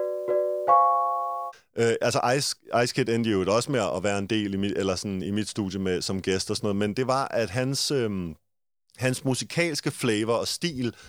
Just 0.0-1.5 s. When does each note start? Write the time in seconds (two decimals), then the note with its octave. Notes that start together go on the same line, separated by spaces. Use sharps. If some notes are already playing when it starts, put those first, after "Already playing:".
Already playing: F#4 B4 D5
0.28 F#4 B4 D5
0.67 C5 F5 G#5 C#6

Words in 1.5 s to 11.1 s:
Øh, altså Ice, Ice Kid endte jo også med at være en del i mit, eller sådan, i mit studie med, som gæst og sådan noget, men det var, at hans... Øh, hans musikalske flavor og stil,